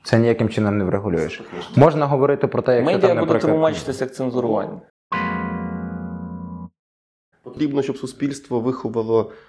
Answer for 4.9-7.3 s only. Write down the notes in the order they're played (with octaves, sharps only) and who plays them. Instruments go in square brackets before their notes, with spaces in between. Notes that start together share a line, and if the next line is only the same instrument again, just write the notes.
[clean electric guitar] F2 F#3 G#3 A#3 B4 C6